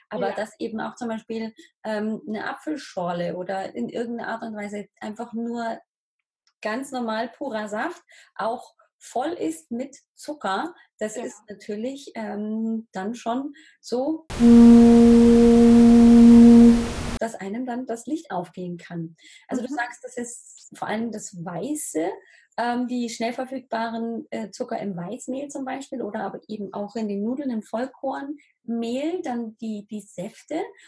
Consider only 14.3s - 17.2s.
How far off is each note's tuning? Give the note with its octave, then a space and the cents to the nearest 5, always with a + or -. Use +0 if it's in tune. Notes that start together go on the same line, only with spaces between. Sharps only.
A#3 +10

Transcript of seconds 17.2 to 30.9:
dass einem dann das Licht aufgehen kann. Also mhm. du sagst, das ist vor allem das Weiße, ähm, die schnell verfügbaren äh, Zucker im Weißmehl zum Beispiel oder aber eben auch in den Nudeln im Vollkornmehl, dann die, die Säfte.